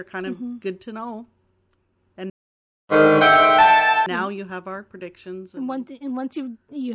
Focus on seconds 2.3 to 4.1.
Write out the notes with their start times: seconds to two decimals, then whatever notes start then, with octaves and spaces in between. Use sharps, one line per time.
2.91 G#2 D3 D#3
3.21 E5 F#5 G5
3.58 A5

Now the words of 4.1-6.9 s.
now you have our predictions. and And once and once you you